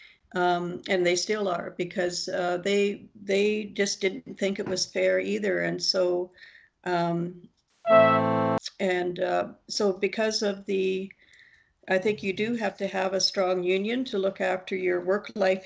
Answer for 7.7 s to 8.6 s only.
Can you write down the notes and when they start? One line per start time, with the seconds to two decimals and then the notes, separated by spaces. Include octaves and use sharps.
7.86 A2 E3 A3 C4 E5